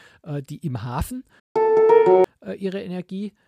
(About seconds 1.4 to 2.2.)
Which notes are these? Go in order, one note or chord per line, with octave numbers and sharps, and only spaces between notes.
A4
A4
A#4
F#3